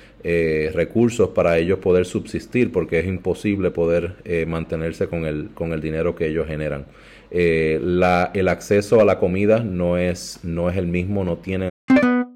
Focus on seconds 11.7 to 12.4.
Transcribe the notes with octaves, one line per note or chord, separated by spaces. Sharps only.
C4
D5
B3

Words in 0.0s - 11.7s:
recursos para ellos poder subsistir, porque es imposible poder mantenerse con el, con el dinero que ellos generan. Eh, la, el acceso a la comida no es, no es el mismo, no tienen